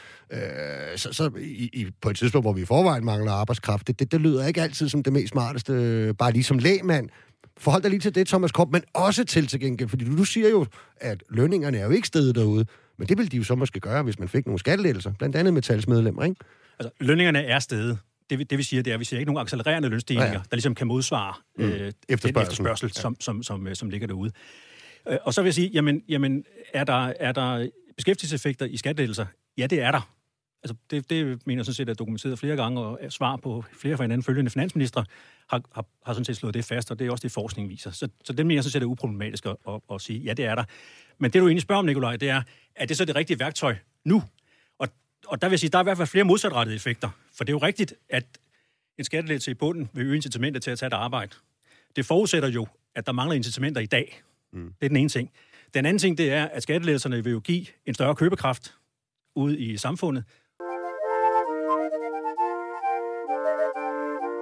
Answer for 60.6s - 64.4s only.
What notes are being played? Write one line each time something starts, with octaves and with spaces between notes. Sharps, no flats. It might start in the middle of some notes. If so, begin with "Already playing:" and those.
Already playing: F4 A4 C5
G5
F5
F4 A4 C5 D#5
A#5
A5
A5
D#4 A#4 A#5
C6
F5
D#4 A#4 D#5
F5
G5
A5
F4 A#4 A5
A5
F4 A#4 G5
D4 A4 C5 G5
D#5
D#5
D4 A4 C5 G5
D4 F4 A#4 G5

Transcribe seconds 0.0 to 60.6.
øh, så, så i, i, på et tidspunkt, hvor vi i forvejen mangler arbejdskraft, det, det, det lyder ikke altid som det mest smarteste, øh, bare lige som lægmand. Forhold dig lige til det, Thomas Kopp, men også til til gengæld, fordi du, du siger jo, at lønningerne er jo ikke stedet derude, men det ville de jo så måske gøre, hvis man fik nogle skattelettelser, blandt andet med talsmedlemmer, ikke? Altså, lønningerne er stedet det, det vi siger, det er, at vi ser ikke nogen accelererende lønstigninger, ja, ja. der ligesom kan modsvare mm. øh, den efterspørgsel, ja. som, som, som, som ligger derude. Øh, og så vil jeg sige, jamen, jamen er, der, er der beskæftigelseseffekter i skattelettelser? Ja, det er der. Altså, det, det mener jeg sådan set er dokumenteret flere gange, og svar på flere fra hinanden følgende finansminister har, har, har sådan set slået det fast, og det er også det, forskning viser. Så, så det mener jeg sådan set er uproblematisk at, at, at sige, ja, det er der. Men det, du egentlig spørger om, Nikolaj, det er, er det så det rigtige værktøj nu? Og, og der vil jeg sige, der er i hvert fald flere modsatrettede effekter. For det er jo rigtigt, at en skattelettelse i bunden vil øge incitamentet til at tage et arbejde. Det forudsætter jo, at der mangler incitamenter i dag. Mm. Det er den ene ting. Den anden ting, det er, at skattelettelserne vil jo give en større købekraft ude i samfundet,